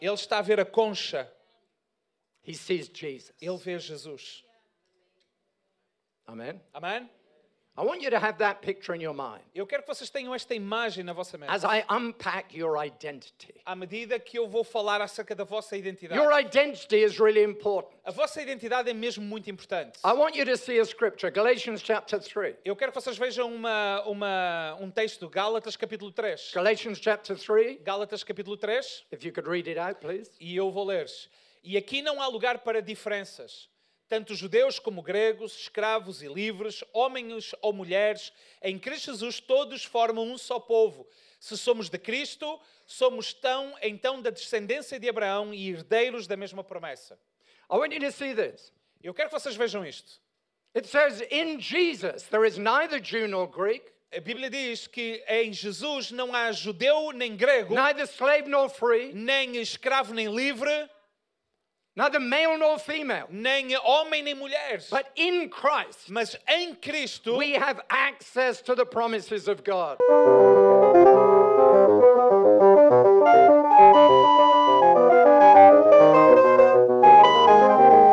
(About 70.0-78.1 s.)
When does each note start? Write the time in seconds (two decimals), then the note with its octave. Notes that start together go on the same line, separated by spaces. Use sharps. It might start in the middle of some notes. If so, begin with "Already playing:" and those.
Already playing: B4
70.09 D4
70.24 C3
70.39 G3
70.54 G3
70.68 C3
70.82 C4 G#4
70.94 C3 F4
71.05 G4
71.12 G3 G#4
71.27 C3
71.42 C3
71.57 C4
71.72 G3
71.86 G#2
72.00 B3
72.16 B3
72.30 G3
72.45 G#2
72.60 G3
72.75 D4
72.90 B2
73.04 G3
73.20 D4
73.26 F5
73.33 C2
73.48 D4
73.63 D4
73.71 G#5
73.79 G3
73.93 D4 B5
74.08 C3
74.22 D4
74.36 D4
74.52 D4
74.67 C3
74.81 F3 G#5
74.95 B3 D5
75.10 B3 F5
75.25 D4 G#5
75.40 G3 G#5
75.55 D4 G5
75.70 G#2 D#5
75.84 G#2
75.92 D5
75.99 D#3
76.14 D#4 C5
76.29 B2
76.36 C5
76.44 B2
76.59 B3 C5
76.74 B2
76.87 B2
77.03 D#2 G#5
77.17 G#3
77.24 B5
77.32 D#2
77.47 G#3 G#5
77.61 C4
77.70 G5
77.76 D#2
77.91 G#3 G5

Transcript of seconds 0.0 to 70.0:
Ele está a ver a concha. He sees Jesus. Ele vê Jesus. Amen. Amém? I want you to have that picture in your mind Eu quero que vocês tenham esta imagem na vossa mente. as I unpack your identity. À medida que eu vou falar acerca da vossa identidade. Your identity is really important. A vossa identidade é mesmo muito importante. I want you to see a scripture, Galatians chapter 3. Eu quero que vocês vejam uma, uma, um texto, Gálatas capítulo 3. Galatians chapter 3, Gálatas capítulo 3, if you could read it out, please. e eu vou ler. E aqui não há lugar para diferenças. Tanto judeus como gregos, escravos e livres, homens ou mulheres, em Cristo Jesus todos formam um só povo. Se somos de Cristo, somos tão, então da descendência de Abraão e herdeiros da mesma promessa. I want you to see this. Eu quero que vocês vejam isto. It says, In Jesus, there is neither Jew nor Greek, A Bíblia diz que em Jesus não há judeu nem grego, neither slave nor free, nem escravo nem livre, neither male nor female. nem homem nem mulher. But in Christ, Mas em Cristo we have access to the promises of God.